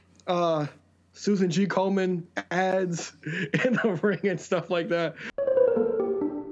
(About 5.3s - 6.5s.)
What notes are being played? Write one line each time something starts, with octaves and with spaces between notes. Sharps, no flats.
C#5
C5
B4
A#4
A#3 A4
G4
D4